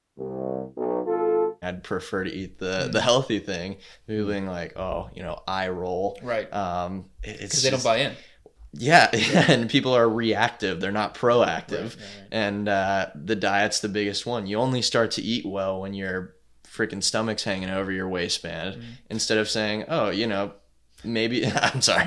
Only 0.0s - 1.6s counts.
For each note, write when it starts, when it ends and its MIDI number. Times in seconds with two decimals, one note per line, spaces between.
0.18 0.64 36
0.76 0.99 35
1.07 1.47 32
1.07 1.47 65
1.07 1.47 69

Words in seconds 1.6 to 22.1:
I'd prefer to eat the the healthy thing. People being like, oh, you know, eye roll, Right. Um, it- it's Because they don't buy in. yeah, and people are reactive. They're not proactive. Right, right, right. And uh, the diet's the biggest one. You only start to eat well when your freaking stomach's hanging over your waistband Mm-hmm. instead of saying, oh, you know, maybe I'm sorry.